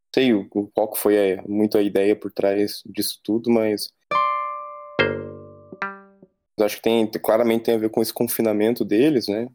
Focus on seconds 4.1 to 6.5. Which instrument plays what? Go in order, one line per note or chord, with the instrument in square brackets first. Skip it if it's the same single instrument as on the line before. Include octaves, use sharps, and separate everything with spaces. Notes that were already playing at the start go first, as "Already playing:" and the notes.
[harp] D5 C6
[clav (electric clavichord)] G1 A#3 C5
G3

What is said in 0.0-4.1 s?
Sei o, qual foi muito a ideia por trás disso tudo, mas